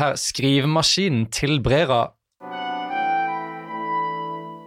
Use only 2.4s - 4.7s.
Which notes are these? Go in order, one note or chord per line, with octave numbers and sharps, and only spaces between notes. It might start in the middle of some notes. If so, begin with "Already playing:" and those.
Already playing: C3 F#3 B3 D4
F#5
E3 A3 C4 G5
B5
E3 A3 D4 B5